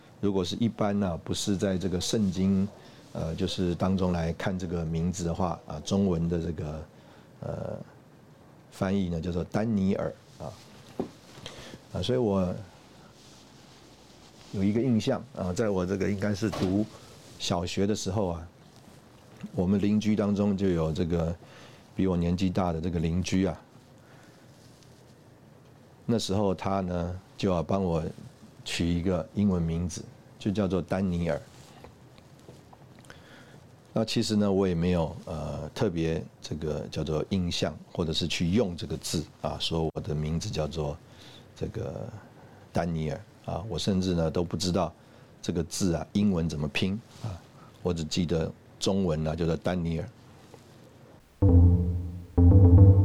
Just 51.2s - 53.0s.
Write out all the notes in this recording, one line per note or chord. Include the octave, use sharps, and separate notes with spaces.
G2
F2
F2
G2
F2
G2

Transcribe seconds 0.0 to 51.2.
如果是一般呢，不是在这个圣经呃，就是当中来看这个名字的话啊，中文的这个呃翻译呢，叫做丹尼尔啊。啊，所以我有一个印象啊，在我这个应该是读小学的时候啊，我们邻居当中就有这个比我年纪大的这个邻居啊，那时候他呢就要帮我取一个英文名字，就叫做丹尼尔。那其实呢，我也没有呃特别这个叫做印象，或者是去用这个字啊，说我的名字叫做。这个丹尼尔啊，我甚至呢都不知道这个字啊英文怎么拼啊，我只记得中文呢叫做丹尼尔。